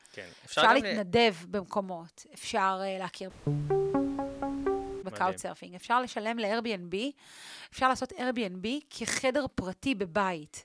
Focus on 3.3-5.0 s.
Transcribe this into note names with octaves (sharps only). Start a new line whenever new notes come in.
D3
G4
C#4
C#4
C#4
G4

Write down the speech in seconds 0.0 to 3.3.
כן. אפשר, ל- להתנדב במקומות, אפשר להכיר.